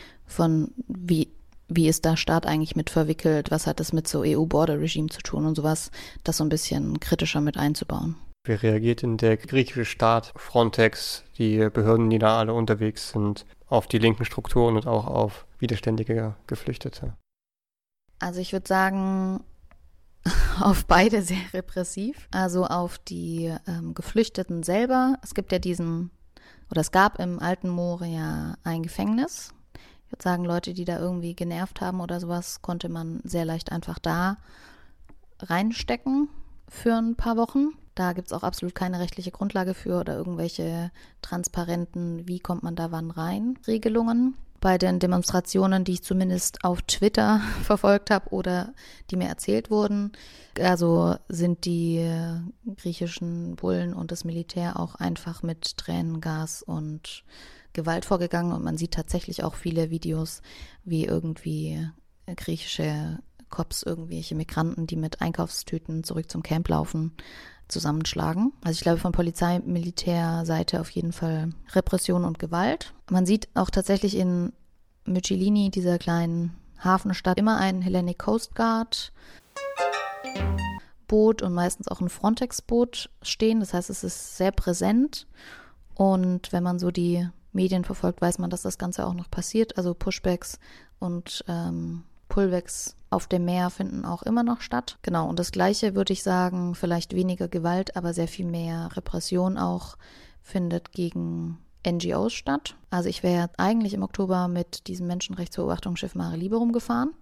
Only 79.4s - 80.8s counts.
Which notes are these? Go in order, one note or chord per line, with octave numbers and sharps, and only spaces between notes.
C#5
G#4 C5 F5 A5 D#6
D5 G5 D#6 E6 A6 A#6
C4 D7
E2 G3
A#5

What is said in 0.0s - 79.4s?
von wie wie ist da Staat eigentlich mit verwickelt, was hat das mit so EU-Border-Regime zu tun und sowas, das so ein bisschen kritischer mit einzubauen. Wie reagiert denn der griechische Staat, Frontex, die Behörden, die da alle unterwegs sind, auf die linken Strukturen und auch auf widerständige Geflüchtete? Also ich würde sagen, auf beide sehr repressiv. Also auf die ähm, Geflüchteten selber. Es gibt ja diesen, oder es gab im alten Moria ein Gefängnis. Ich würde sagen, Leute, die da irgendwie genervt haben oder sowas, konnte man sehr leicht einfach da reinstecken für ein paar Wochen. Da gibt es auch absolut keine rechtliche Grundlage für oder irgendwelche transparenten, wie kommt man da wann rein, Regelungen. Bei den Demonstrationen, die ich zumindest auf Twitter verfolgt habe oder die mir erzählt wurden, also sind die griechischen Bullen und das Militär auch einfach mit Tränengas und Gewalt vorgegangen und man sieht tatsächlich auch viele Videos, wie irgendwie griechische Cops irgendwelche Migranten, die mit Einkaufstüten zurück zum Camp laufen, zusammenschlagen. Also ich glaube von Polizei, Militärseite auf jeden Fall Repression und Gewalt. Man sieht auch tatsächlich in Mytilini, dieser kleinen Hafenstadt, immer ein Hellenic Coast Guard